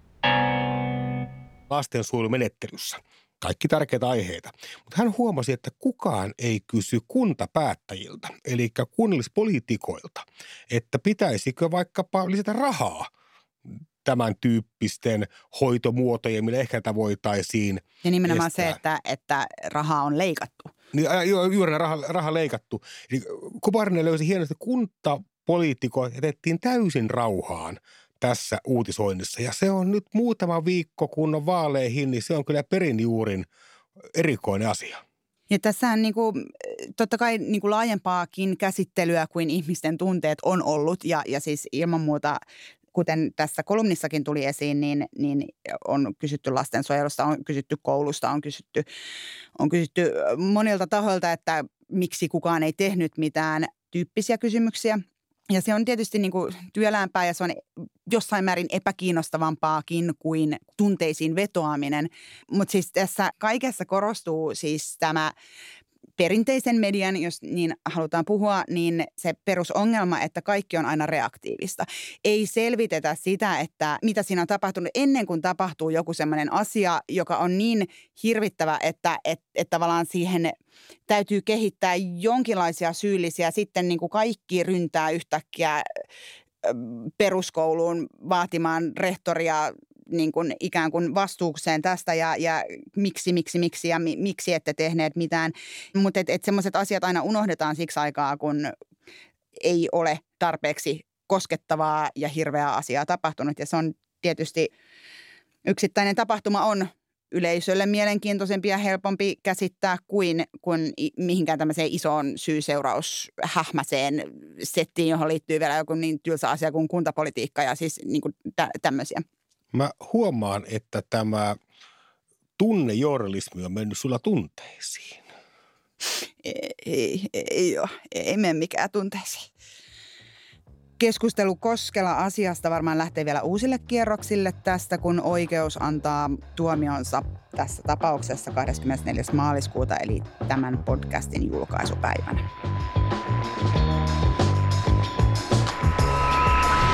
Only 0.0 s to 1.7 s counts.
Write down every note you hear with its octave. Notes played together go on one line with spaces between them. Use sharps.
C2 B3 C5 D5 G#5 A#5